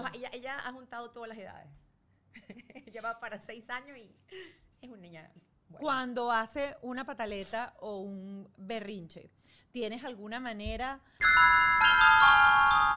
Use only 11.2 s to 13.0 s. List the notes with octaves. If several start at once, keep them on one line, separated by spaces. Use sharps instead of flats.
E6 F#6 G#6 A6 C7
B5
A5 F6 G6 G#6 F7 G7
D#6
G#5 C#6 F6
D#6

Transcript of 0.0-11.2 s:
los- ella, ella ha juntado todas las edades. ella va para seis años y es una niña. buena. Cuando hace una pataleta o un berrinche, ¿tienes alguna manera